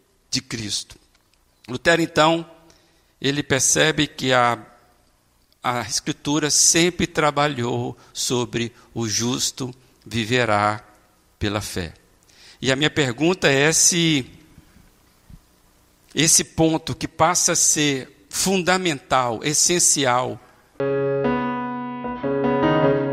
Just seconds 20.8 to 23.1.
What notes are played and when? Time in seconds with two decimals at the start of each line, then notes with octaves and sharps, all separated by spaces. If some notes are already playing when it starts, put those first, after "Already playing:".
Already playing: C#3 C#4
21.24 B3
22.04 B3
22.23 C#3 C#4
22.44 B3
22.62 D#3 D#4
22.83 C#3 C#4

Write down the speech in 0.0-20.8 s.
de Cristo. Lutero, então, ele percebe que a, a Escritura sempre trabalhou sobre o justo viverá pela fé. E a minha pergunta é se esse ponto que passa a ser fundamental, essencial